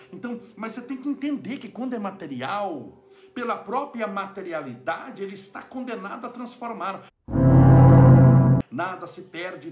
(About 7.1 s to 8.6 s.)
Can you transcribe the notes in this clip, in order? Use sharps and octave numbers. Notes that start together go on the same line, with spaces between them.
F#1 C3 E3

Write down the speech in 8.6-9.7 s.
Nada se perde,